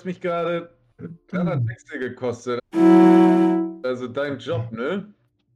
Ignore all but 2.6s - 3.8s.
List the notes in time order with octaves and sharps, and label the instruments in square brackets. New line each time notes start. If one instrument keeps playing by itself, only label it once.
[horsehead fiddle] F#3 E4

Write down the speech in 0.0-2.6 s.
mich gerade 300 Wechsel gekostet,